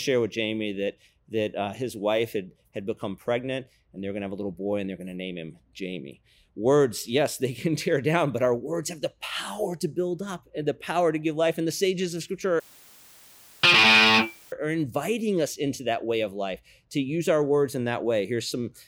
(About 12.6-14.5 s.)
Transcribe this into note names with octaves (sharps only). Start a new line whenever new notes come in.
F3
A2
A2